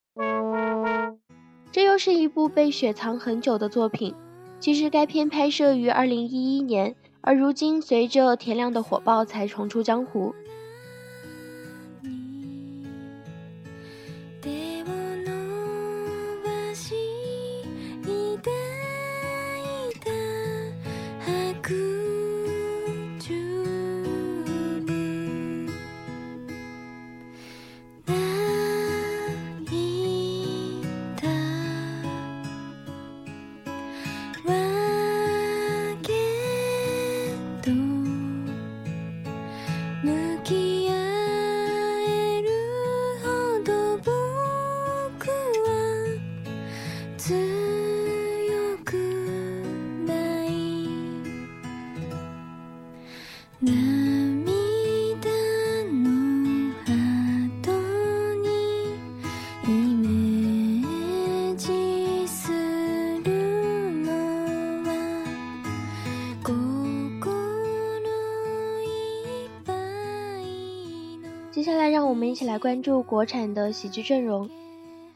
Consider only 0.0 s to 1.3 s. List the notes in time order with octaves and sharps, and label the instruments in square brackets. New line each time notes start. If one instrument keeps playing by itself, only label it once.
[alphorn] A3 [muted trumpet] C#5
[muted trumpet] A#4
A#4